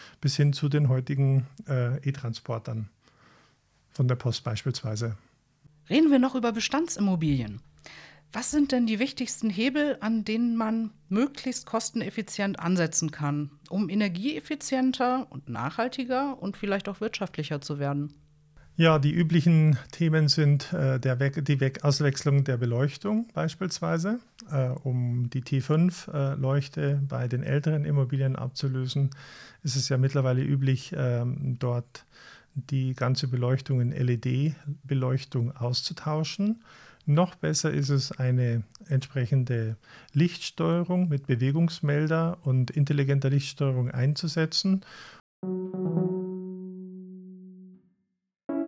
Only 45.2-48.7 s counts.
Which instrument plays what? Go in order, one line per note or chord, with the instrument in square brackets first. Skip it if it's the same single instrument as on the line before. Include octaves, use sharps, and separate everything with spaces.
[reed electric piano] F#3
F#3
E3
F#3
C#4 E4